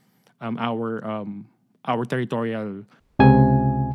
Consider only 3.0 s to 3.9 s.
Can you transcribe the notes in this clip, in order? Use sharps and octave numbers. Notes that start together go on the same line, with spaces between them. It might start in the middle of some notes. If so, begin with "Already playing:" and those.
C#2 C3 G#5